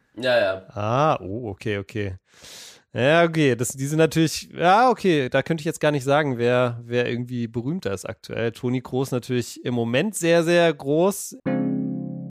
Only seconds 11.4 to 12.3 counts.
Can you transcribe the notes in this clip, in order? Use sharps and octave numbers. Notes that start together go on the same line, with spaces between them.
C#3 F3 G#3 C4 D4 F4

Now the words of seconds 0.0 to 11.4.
Ja, ja. Ah, oh, okay, okay. Ja, okay, das, die sind natürlich, ja, okay, da könnte ich jetzt gar nicht sagen, wer, wer irgendwie berühmter ist aktuell. Toni Kroos natürlich im Moment sehr, sehr groß.